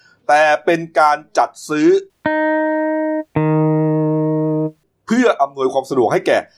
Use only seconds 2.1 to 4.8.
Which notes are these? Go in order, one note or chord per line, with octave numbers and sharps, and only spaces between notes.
D#4
D#3